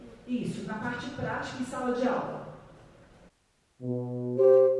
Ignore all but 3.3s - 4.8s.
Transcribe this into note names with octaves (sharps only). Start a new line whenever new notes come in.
B2
G4 C5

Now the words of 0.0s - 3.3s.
Isso, na parte prática em sala de aula.